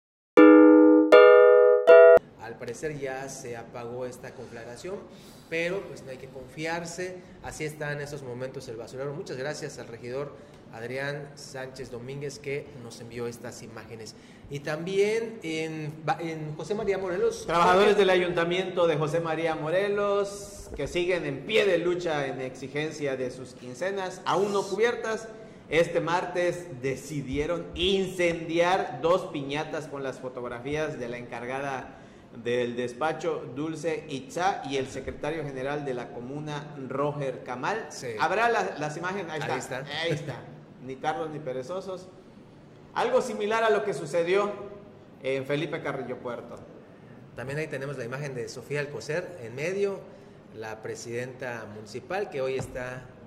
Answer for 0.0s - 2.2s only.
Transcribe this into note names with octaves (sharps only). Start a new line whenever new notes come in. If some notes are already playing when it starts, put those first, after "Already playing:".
D#4 G#4 B4
G#4 B4 D#5
G#4 B4 E5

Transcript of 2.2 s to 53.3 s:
Al parecer ya se apagó esta conflagración, pero pues no hay que confiarse. Así está en esos momentos el basurero. Muchas gracias al regidor Adrián Sánchez Domínguez que nos envió estas imágenes. Y también en José María Morelos. Trabajadores del Ayuntamiento de José María Morelos que siguen en pie de lucha en exigencia de sus quincenas, aún no cubiertas. Este martes decidieron incendiar dos piñatas con las fotografías de la encargada del despacho Dulce Itza y el secretario general de la comuna Roger Camal. Habrá la- las imágenes, ahí está, Ahí está. ahí está. Ni tardos ni perezosos. Algo similar a lo que sucedió en Felipe Carrillo Puerto. También ahí tenemos la imagen de Sofía Alcocer en medio, la presidenta municipal que hoy está